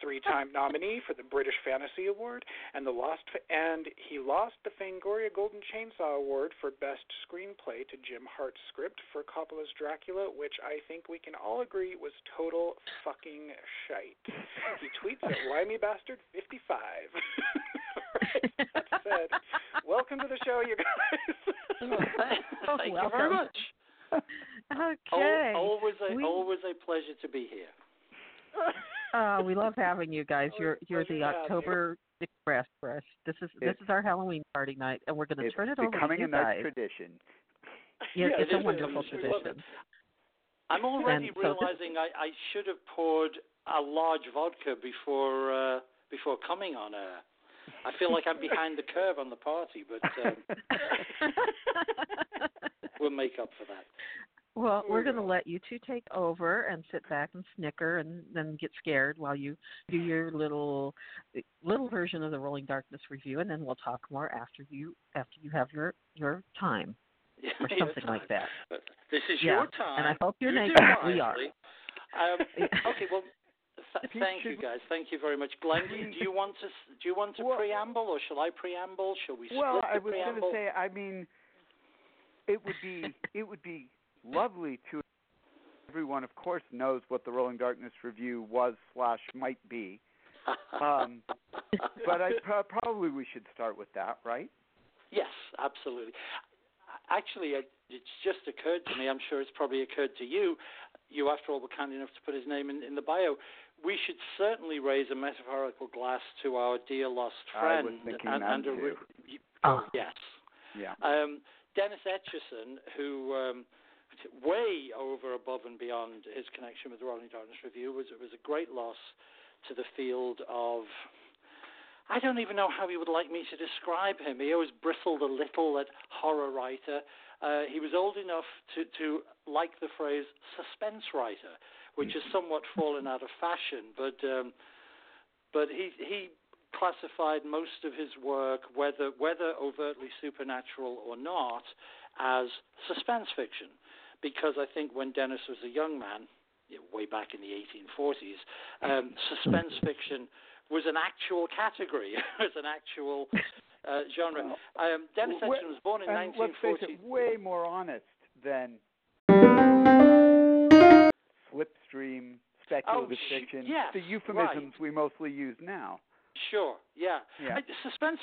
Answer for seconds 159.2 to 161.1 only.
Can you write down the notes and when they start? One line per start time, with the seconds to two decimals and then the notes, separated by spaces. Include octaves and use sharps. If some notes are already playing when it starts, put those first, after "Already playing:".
159.29 G3
159.42 B3
159.57 C4
159.85 C4
159.99 D4
160.71 D#4
160.80 F4
160.90 D#4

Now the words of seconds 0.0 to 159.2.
three-time nominee for the British Fantasy Award and the lost and he lost the Fangoria Golden Chainsaw Award for best screenplay to Jim Hart's script for Coppola's Dracula, which I think we can all agree was total fucking shite. He tweets at limey-bastard55. right, that said, welcome to the show, you guys. Oh, Thank you very much. Okay. Al- always a We- always a pleasure to be here. Uh, we love having you guys. You're you're the to you. October Express for us. This is this It's- is our Halloween party night, and we're going to turn it over to becoming you a nice guys. tradition. Yeah, Yeah, it's it a is. wonderful We love tradition. I'm already so this- realizing I, I should have poured a large vodka before uh, before coming on air. I feel like I'm behind the curve on the party, but um, we'll make up for that. well, we're we going to let you two take over and sit back and snicker and then get scared while you do your little little version of the Rolling Darkness revue, and then we'll talk more after you after you have your your time or something like that. This is Yeah, your time. and I hope you're You naked. We are. Um, okay, well, th- thank you guys. Thank you very much, Glen. Do you, want to do you want to Well- preamble, or shall I preamble? Shall we split Well, the I was going to say. I mean, it would be it would be lovely to. Everyone, of course, knows what the Rolling Darkness revue was slash might be. um, But I pro- probably we should start with that, right? Yes, absolutely. Actually, it's just occurred to me. I'm sure it's probably occurred to you. You, after all, were kind enough to put his name in, in the bio. We should certainly raise a metaphorical glass to our dear lost I friend. was thinking and, that and a, too. re- Oh. yes. Yeah. Um, Dennis Etchison, who um, way over above and beyond his connection with the Rolling Darkness Revue, was was a great loss to the field of. I don't even know how he would like me to describe him. He always bristled a little at horror writer. Uh, he was old enough to, to like the phrase suspense writer, which has somewhat fallen out of fashion. But um, but he he classified most of his work, whether whether overtly supernatural or not, as suspense fiction, because I think when Dennis was a young man, way back in the 1840s, um, suspense fiction was an actual category, was an actual uh, genre. Um, Dennis Etchison was born in and let's face 1940. it, way more honest than